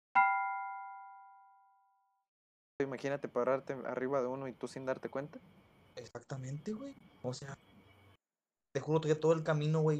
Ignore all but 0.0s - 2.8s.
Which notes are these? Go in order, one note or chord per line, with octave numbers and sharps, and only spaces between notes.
G5 B5 F6 C7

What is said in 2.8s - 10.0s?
Imagínate pararte arriba de uno y tú sin darte cuenta. Exactamente, güey. O sea, te juro que todo el camino, güey,